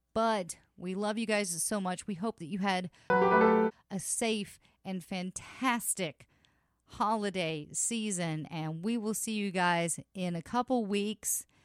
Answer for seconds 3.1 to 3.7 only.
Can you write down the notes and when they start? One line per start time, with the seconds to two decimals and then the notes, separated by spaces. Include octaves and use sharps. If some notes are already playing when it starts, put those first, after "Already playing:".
Already playing: F#3 B4
3.22 G4
3.31 A3 B4
3.41 A4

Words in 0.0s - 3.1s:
But we love you guys so much. We hope that you had